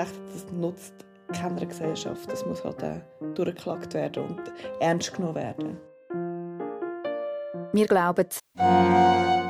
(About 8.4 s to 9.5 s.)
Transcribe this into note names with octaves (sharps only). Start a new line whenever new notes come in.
F#2 F3 A#3 F#5
F#5